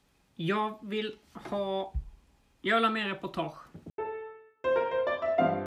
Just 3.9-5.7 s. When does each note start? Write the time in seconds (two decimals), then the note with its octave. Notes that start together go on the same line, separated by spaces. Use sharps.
3.98 A4
4.64 C5
4.76 A#4
4.91 C5
5.07 D5
5.22 E5
5.38 G2 F3 C4 F5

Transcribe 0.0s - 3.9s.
jag vill ha... Jag vill ha mer reportage